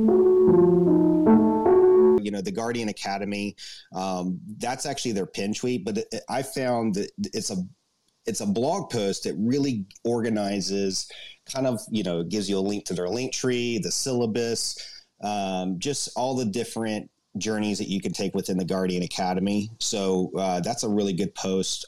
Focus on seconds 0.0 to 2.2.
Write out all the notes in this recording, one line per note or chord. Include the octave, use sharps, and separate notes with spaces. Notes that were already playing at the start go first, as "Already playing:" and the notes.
Already playing: A3
F#4
F3
D#4
A3
F#4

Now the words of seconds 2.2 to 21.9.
You know, the Guardian Academy. Um, that's actually their pin tweet, but it, I found that it's a it's a blog post that really organizes, kind of you know, gives you a link to their link tree, the syllabus, um, just all the different journeys that you can take within the Guardian Academy. So uh, that's a really good post.